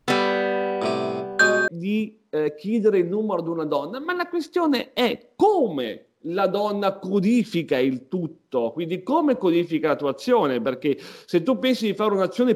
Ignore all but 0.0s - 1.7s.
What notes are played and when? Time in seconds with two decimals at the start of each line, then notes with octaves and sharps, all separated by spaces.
0.08 G3 B3 A4
0.82 A2 C3 G4
1.39 B2 G#3 C#4 G6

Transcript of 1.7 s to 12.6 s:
di eh, chiedere il numero ad una donna, ma la questione è come la donna codifica il tutto, quindi come codifica la tua azione, perché se tu pensi di fare un'azione